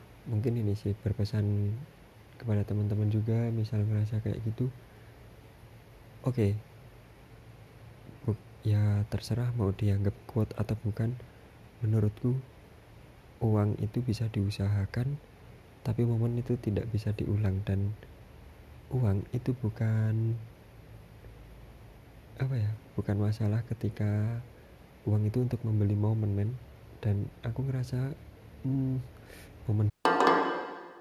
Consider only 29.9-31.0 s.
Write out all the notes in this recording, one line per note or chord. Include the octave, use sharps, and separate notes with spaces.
F3
G3
F3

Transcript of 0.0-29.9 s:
mungkin ini sih berpesan kepada teman-teman juga misal ngerasa kayak gitu. Oke. Okay, ya terserah mau dianggap kuat atau bukan. Menurutku uang itu bisa diusahakan tapi momen itu tidak bisa diulang. Dan uang itu bukan apa ya? Bukan masalah ketika uang itu untuk membeli momen men. Dan aku ngerasa hmm, momen